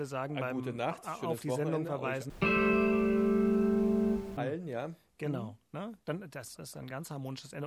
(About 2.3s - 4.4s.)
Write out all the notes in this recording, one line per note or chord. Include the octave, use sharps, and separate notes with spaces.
G3 A3 C5 E5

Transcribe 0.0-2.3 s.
sagen, Eine beim gute Nacht, auf die Wochenende Sendung verweisen.